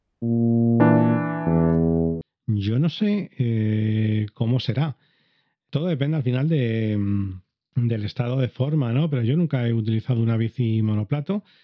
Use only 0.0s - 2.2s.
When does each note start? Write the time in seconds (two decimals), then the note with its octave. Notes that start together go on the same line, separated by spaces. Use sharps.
0.22 A#2
0.80 E3 D4
1.47 E2